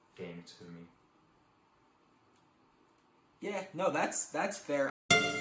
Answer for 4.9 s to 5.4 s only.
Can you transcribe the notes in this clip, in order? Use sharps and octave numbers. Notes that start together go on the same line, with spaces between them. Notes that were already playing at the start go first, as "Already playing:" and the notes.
F5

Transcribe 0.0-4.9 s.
game to me. Yeah, no, that's that's fair.